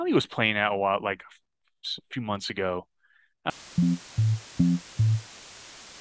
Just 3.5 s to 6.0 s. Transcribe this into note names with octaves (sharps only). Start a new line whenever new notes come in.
F3 C4
A2
F3 C4
A2